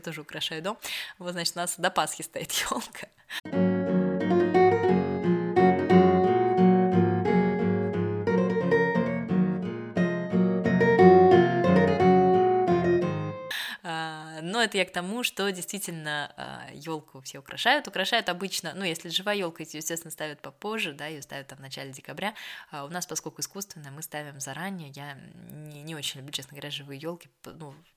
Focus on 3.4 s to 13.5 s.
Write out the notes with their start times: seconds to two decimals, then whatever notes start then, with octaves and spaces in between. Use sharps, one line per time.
3.45 D#4
3.52 G#2 F#3 A#3 C#4
3.86 F2 D#3 F#3 A#3
4.20 G#2 F#3 A#3 D#4
4.30 F4
4.40 D#4
4.54 G#2 F3 G#3 F#4
4.71 A#4
4.83 F#4
4.88 F#2 C#3 F#3 A#3 G#4
5.22 A#2 F3 G#3
5.56 F#2 C#3 F#3 A#3 F#4
5.79 D#4
5.90 F#2 F3 G#3 F#4
6.24 A#2 G#3
6.57 A#2 F#3 A#3
6.92 G#2 F3 A#3
7.25 F2 C3 F#3 A#3 G#4
7.59 G#2 F#3 A#3
7.93 G#2 F3 G#3
8.27 A#2 F#3 A#3 A#4
8.38 C5
8.50 A#4
8.60 F2 C#3 F3 C5
8.71 A#4
8.94 F2 C3 F3 A#3 C5
9.06 C#5
9.28 F2 D#3 F#3 A#3
9.62 A#2 G#3
9.96 C3 F3 G#3 D#5
10.30 A#2 F#3 A#3
10.64 F2 C3 F#3 A#3 D#5
10.80 A#4
10.98 F#2 F3 G#3 F#4
11.31 C3 F3 A#3 F4
11.64 F#2 D#3 G#3 C5
11.76 A#4
11.87 G#4
11.99 F2 C#3 F#3 F#4
12.33 A#2 G#3
12.67 F2 C3 F3 F4
12.84 D#5
13.01 G#2 D#3 G#3 C5